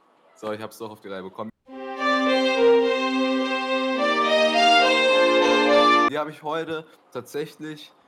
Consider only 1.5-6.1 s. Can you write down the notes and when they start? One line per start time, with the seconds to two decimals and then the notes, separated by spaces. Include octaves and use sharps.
1.70 C4 G4
2.00 D5
2.27 C5
2.56 A#4
2.84 C4 G4 C5
3.41 C5
3.98 A#3 D#4 G4 D5
4.25 D#5
4.54 F5
4.83 C5
5.11 A#3 D4 F4 G#4
5.40 C5
5.68 D5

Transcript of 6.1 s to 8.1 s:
Die habe ich heute tatsächlich,